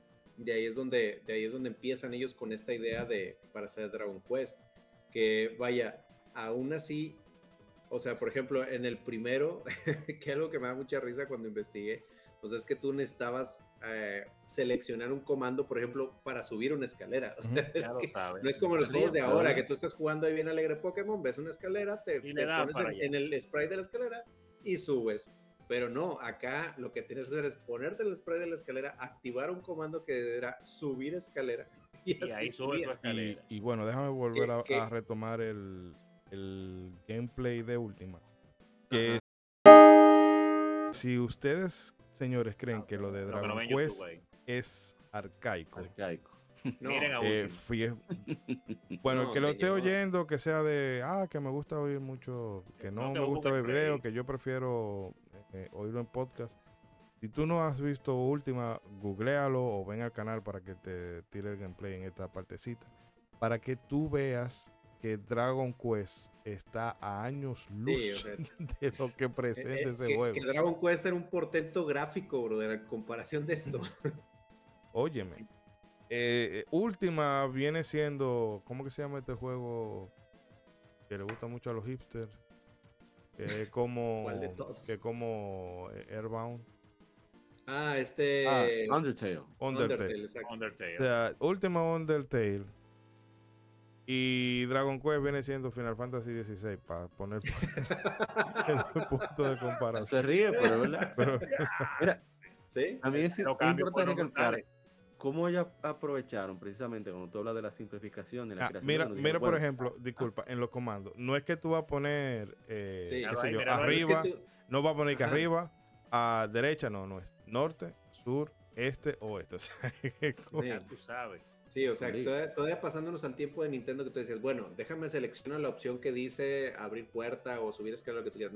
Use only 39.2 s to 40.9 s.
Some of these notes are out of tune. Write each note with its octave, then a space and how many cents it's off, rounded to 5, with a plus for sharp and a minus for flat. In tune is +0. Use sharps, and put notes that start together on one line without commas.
D#4 -15 G#4 -20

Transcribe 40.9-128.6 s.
si ustedes, señores, creen que lo de Dragon no Quest YouTube es arcaico, Arcaico. No, Miren a eh, bueno, No, el que lo esté oyendo, que sea de, ah, que me gusta oír mucho, que no No, me gusta ver busque video, play. que yo prefiero eh, oírlo en podcast. Si tú no has visto última, googlealo o ven al canal para que te tire el gameplay en esta partecita. Para que tú veas que Dragon Quest está a años luz Sí, o sea, de lo que presenta eh, ese que, juego. que Dragon Quest era un portento gráfico, bro, en comparación de esto. Óyeme. Eh, última viene siendo, ¿cómo que se llama este juego que le gusta mucho a los hipsters? Que como, ¿Cuál de todos? que como eh, Airbound, Ah, este. Ah, Undertale. Undertale. exacto. Undertale. O sea, última Undertale y Dragon Quest viene siendo Final Fantasy XVI para poner el punto de No comparación. se ríe, pero es verdad. Pero, Mira, Sí. a mí es importante por no recalcar. Cómo ellos aprovecharon precisamente cuando tú hablas de la simplificación y la ah, creación. mira, mira dijeron, por bueno, ejemplo, disculpa, en los comandos, no es que tú vas a poner, eh, Sí. qué sé yo, arriba, Es que tú- no va a poner que Ajá. arriba, a derecha, no, no es norte, sur, este, oeste. O sea, es como- Ya tú sabes. Sí, o sea, Sí. todavía, todavía pasándonos al tiempo de Nintendo que tú decías, bueno, déjame seleccionar la opción que dice abrir puerta o subir escalera, lo que tú quieras.